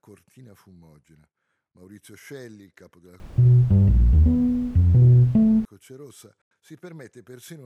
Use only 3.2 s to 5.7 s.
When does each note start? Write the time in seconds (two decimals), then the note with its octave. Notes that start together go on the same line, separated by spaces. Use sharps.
3.38 B2
3.70 G2
3.87 A#1
4.13 D#2
4.26 B3
4.75 F2
4.94 B2
5.35 A3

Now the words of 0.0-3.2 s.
cortina fumogena. Maurizio Scelli, il capo della